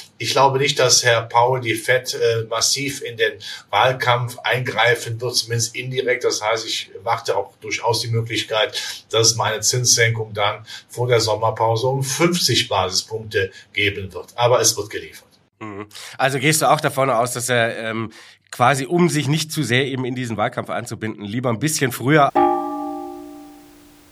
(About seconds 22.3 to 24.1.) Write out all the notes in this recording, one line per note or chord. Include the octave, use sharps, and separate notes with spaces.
D4 F4 D#5 G5 G#5 D6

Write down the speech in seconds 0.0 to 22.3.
ich glaube nicht, dass Herr Paul die FED äh, massiv in den Wahlkampf eingreifen wird, zumindest indirekt. Das heißt, ich warte auch durchaus die Möglichkeit, dass es mal eine Zinssenkung dann vor der Sommerpause um 50 Basispunkte geben wird. Aber es wird geliefert. Mhm. Also gehst du auch davon aus, dass er ähm, quasi, um sich nicht zu sehr eben in diesen Wahlkampf einzubinden, lieber ein bisschen früher,